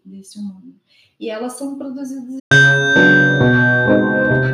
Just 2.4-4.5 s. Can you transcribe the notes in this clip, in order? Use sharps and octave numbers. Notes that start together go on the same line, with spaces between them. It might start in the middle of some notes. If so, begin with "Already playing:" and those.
C#3 G6
F#3 B3 D4
B2
G#3 C4 D#4
C3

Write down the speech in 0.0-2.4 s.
desse mundo. E elas são produzidas